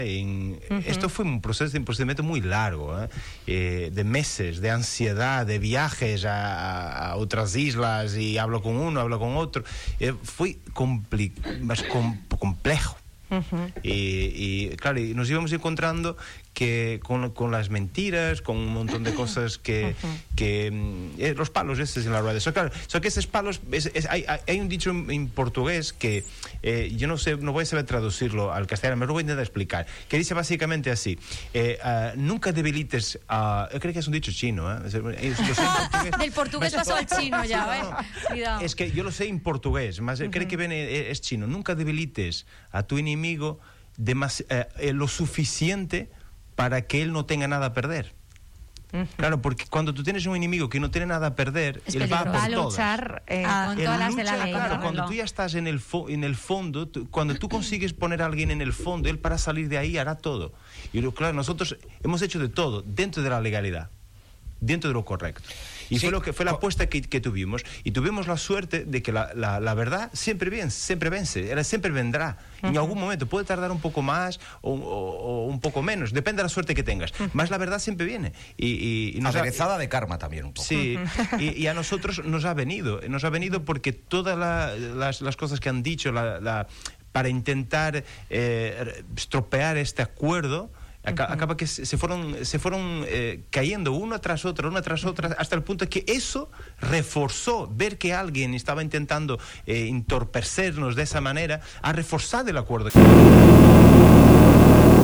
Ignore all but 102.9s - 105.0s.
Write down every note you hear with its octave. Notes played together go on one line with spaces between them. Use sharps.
D#1 F2 A2